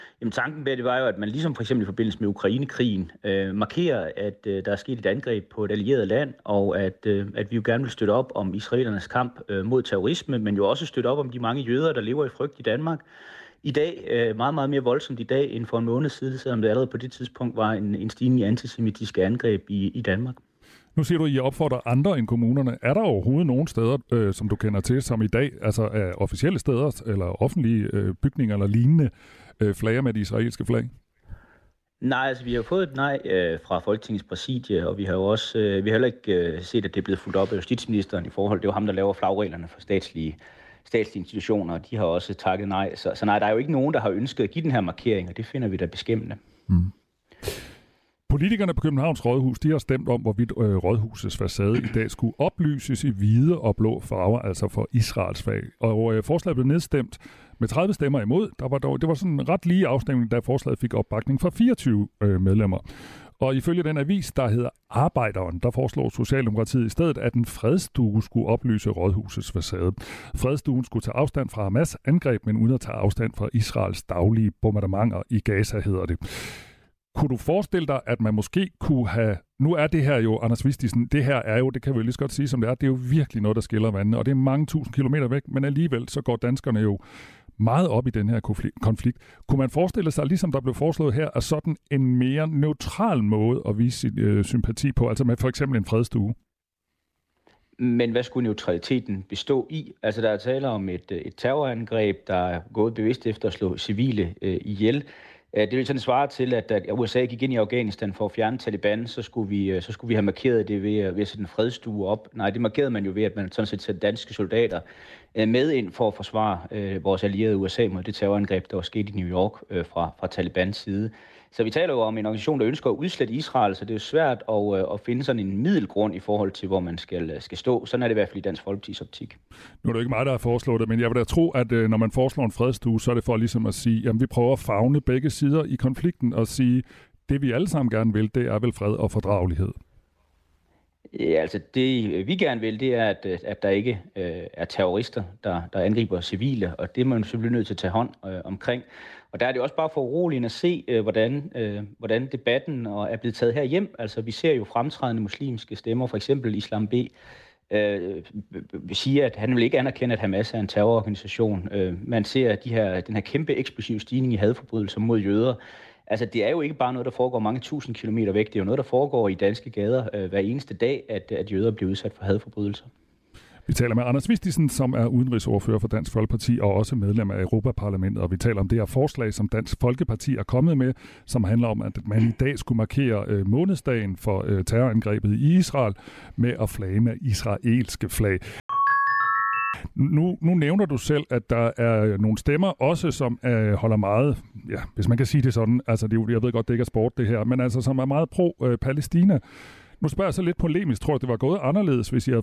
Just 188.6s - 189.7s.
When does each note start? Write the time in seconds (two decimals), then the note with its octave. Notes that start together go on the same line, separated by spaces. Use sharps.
188.69 C#6
188.87 G#6
189.07 A6
189.20 E6
189.35 A#6
189.53 E7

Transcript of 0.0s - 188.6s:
Jamen tanken bag det var jo, at man ligesom for eksempel i forbindelse med Ukrainekrigen øh, markerer, at øh, der er sket et angreb på et allieret land, og at, øh, at vi jo gerne vil støtte op om israelernes kamp øh, mod terrorisme, men jo også støtte op om de mange jøder, der lever i frygt i Danmark. I dag, øh, meget, meget mere voldsomt i dag end for en måned siden, selvom det allerede på det tidspunkt var en, en stigning i antisemitiske angreb i, i Danmark. Nu siger du, at I opfordrer andre end kommunerne. Er der overhovedet nogen steder, øh, som du kender til, som i dag, altså er officielle steder, eller offentlige øh, bygninger eller lignende, øh, flager med de israelske flag? Nej, altså vi har fået et nej øh, fra Folketingets præsidie, og vi har jo også øh, vi har heller ikke øh, set, at det er blevet fuldt op af justitsministeren i forhold. Det er jo ham, der laver flagreglerne for statslige, statslige institutioner, og de har også takket nej. Så, så nej, der er jo ikke nogen, der har ønsket at give den her markering, og det finder vi da beskæmmende. Mm. Politikerne på Københavns Rådhus de har stemt om, hvorvidt øh, Rådhusets facade i dag skulle oplyses i hvide og blå farver, altså for Israels fag. Og øh, forslaget blev nedstemt med 30 stemmer imod. Der var dog, det var sådan en ret lige afstemning, da forslaget fik opbakning fra 24 øh, medlemmer. Og ifølge den avis, der hedder Arbejderen, der foreslår Socialdemokratiet i stedet, at en fredstue skulle oplyse rådhusets facade. Fredstuen skulle tage afstand fra Hamas angreb, men uden at tage afstand fra Israels daglige bombardementer i Gaza, hedder det. Kunne du forestille dig, at man måske kunne have... Nu er det her jo, Anders Vistisen, det her er jo, det kan vi jo lige så godt sige som det er, det er jo virkelig noget, der skiller vandene, og det er mange tusind kilometer væk, men alligevel så går danskerne jo meget op i den her konflikt. Kunne man forestille sig, ligesom der blev foreslået her, at sådan en mere neutral måde at vise sin øh, sympati på, altså med for eksempel en fredstue? Men hvad skulle neutraliteten bestå i? Altså, der er tale om et, øh, et terrorangreb, der er gået bevidst efter at slå civile øh, ihjel. Øh, det vil sådan svare til, at da USA gik ind i Afghanistan for at fjerne Taliban, så skulle vi, øh, så skulle vi have markeret det ved, øh, ved at sætte en fredstue op. Nej, det markerede man jo ved, at man sådan set satte danske soldater med ind for at forsvare vores allierede USA mod det terrorangreb, der var sket i New York fra, fra Talibans side. Så vi taler jo om en organisation, der ønsker at udslette Israel, så det er jo svært at, øh, at finde sådan en middelgrund i forhold til, hvor man skal, øh, skal stå. Sådan er det i hvert fald i Dansk Folkeparti's optik. Nu er det ikke mig, der har foreslået det, men jeg vil da tro, at øh, når man foreslår en fredstue, så er det for ligesom at sige, at vi prøver at fagne begge sider i konflikten og sige, det vi alle sammen gerne vil, det er vel fred og fordragelighed. Ja, altså det vi gerne vil, det er, at, at der ikke øh, er terrorister, der, der angriber civile, og det er man selvfølgelig nødt til at tage hånd øh, omkring. Og der er det også bare for uroligende at se, øh, hvordan, øh, hvordan debatten er blevet taget her hjem. Altså vi ser jo fremtrædende muslimske stemmer, for eksempel Islam B., øh, siger, at han vil ikke anerkende, at Hamas er en terrororganisation. Øh, man ser de her, den her kæmpe eksplosive stigning i hadforbrydelser mod jøder. Altså, det er jo ikke bare noget, der foregår mange tusind kilometer væk. Det er jo noget, der foregår i danske gader øh, hver eneste dag, at, at jøder bliver udsat for hadforbrydelser. Vi taler med Anders Vistisen, som er udenrigsordfører for Dansk Folkeparti og også medlem af Europaparlamentet, og vi taler om det her forslag, som Dansk Folkeparti er kommet med, som handler om, at man i dag skulle markere øh, månedsdagen for øh, terrorangrebet i Israel med at flage med israelske flag.